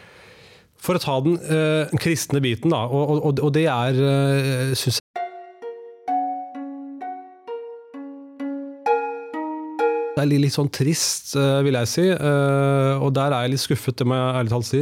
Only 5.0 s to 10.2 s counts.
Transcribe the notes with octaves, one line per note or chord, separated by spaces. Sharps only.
F#4 F5
A#4
C#4 F#5
C#4
F#4 F#5
A#4
C#4
C#4
A#4 G#5
D#4
A#4 G#5